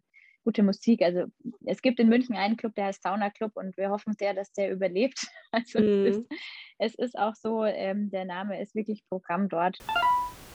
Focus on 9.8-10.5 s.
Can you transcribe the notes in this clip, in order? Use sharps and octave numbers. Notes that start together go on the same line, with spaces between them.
A5
F5
B5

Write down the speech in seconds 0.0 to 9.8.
gute Musik. Also es gibt in München einen Club, der heißt Sauna Club und wir hoffen sehr, dass der überlebt. Also mhm. es, ist, es ist auch so, ähm, der Name ist wirklich Programm dort.